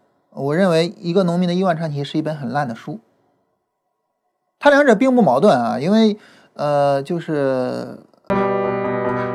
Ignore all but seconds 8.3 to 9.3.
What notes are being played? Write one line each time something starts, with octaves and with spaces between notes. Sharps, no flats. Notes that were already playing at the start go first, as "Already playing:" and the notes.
Already playing: B2 G3
B2
B2
B2
B2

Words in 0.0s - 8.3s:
我认为《一个农民的亿万传奇》是一本很烂的书。它两者并不矛盾啊，因为呃，就是